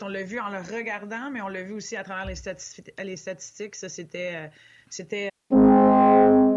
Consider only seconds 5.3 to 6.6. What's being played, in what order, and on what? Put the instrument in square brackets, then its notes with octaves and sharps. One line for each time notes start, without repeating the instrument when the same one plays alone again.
[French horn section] G#3 C4